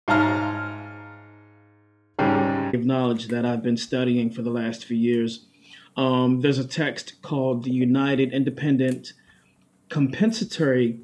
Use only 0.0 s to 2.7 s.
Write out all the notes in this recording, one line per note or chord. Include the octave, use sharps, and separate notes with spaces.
G#2 F5 A5 A#5 F6
G#2 C#3 G3